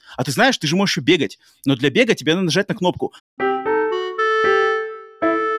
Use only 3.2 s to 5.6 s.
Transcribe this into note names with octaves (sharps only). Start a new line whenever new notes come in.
C4 G4
D#4 A4
F#4
A4
G4
E4 A4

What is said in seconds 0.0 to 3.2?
а ты знаешь, ты же можешь бегать, но для бега тебе надо нажать на кнопку.